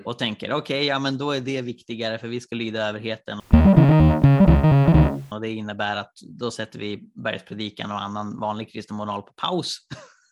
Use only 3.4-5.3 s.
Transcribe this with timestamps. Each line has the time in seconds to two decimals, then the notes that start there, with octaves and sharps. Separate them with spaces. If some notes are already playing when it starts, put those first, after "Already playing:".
3.53 D#2 A#3
3.65 G3
3.77 C#3 E3
3.89 D#3
4.00 D#2
4.24 C#3
4.40 G3
4.47 C#2 E3
4.63 D#3
4.71 C#3
4.88 E3
4.94 C#2 D#3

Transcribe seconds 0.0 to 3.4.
och tänker okej, okay, ja men då är det viktigare för vi ska lyda överheten